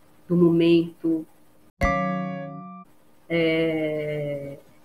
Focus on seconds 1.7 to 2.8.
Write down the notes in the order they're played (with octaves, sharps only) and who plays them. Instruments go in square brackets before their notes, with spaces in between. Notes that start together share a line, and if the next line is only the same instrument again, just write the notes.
[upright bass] D#3 C#4 [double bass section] F#3 [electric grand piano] C#5 D6 [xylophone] F5 B6